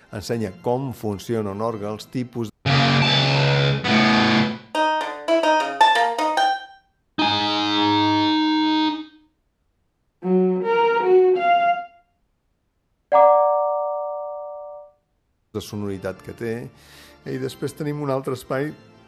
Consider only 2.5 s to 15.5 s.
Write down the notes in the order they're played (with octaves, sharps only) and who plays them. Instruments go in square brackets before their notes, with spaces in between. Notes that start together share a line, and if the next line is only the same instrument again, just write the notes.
[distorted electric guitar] C#3 A#3
C#2 A5
A2 B3
[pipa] D#4
D3
E4
D#4
C#3
A5
A#3
D#4
G5
[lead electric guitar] D#4 G#5
[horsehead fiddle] F#3
A#4
F#4
F5
[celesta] D5 F#5 A#5 D6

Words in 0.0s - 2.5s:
ensenya com funciona un orgue, els tipus